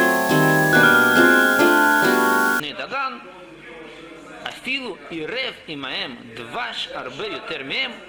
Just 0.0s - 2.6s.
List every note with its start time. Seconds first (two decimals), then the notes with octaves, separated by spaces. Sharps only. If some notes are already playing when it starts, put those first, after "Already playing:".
Already playing: F#3 A3 C4 F4 G#6
0.29 D#3 G3 C4
0.73 B2 G3 A#3 D4 F#6
0.83 F6
0.94 F6
1.15 G#3 C4 F4 F6
1.59 A3 D4 F4
2.02 G3 B3 D4 F#4